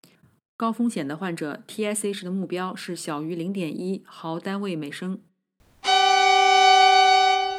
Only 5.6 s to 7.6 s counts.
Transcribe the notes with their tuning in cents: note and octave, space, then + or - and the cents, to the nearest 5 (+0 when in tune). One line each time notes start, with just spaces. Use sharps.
G4 +0 F#5 +30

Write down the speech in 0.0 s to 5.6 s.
高风险的患者 TSH 的目标是小于0.1毫单位每升，